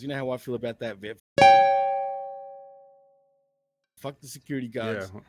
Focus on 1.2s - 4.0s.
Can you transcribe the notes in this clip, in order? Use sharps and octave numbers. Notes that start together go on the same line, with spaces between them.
C#5 G5